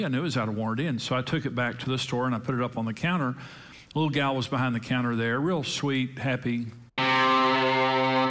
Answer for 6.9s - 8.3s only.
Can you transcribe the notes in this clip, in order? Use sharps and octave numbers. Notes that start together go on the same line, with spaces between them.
C3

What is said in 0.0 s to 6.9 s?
I knew it was out of warranty. And so I took it back to the store and I put it up on the counter. A little gal was behind the counter there, real sweet, happy